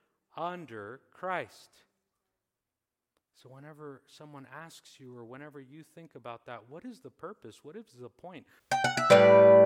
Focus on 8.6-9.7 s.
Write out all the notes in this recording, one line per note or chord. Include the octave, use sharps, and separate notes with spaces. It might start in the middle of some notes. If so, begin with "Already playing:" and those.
G5
F#5
E5
A2 G3 D4 B4 D5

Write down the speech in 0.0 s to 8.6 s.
under Christ. So, whenever someone asks you, or whenever you think about that, what is the purpose? What is the point?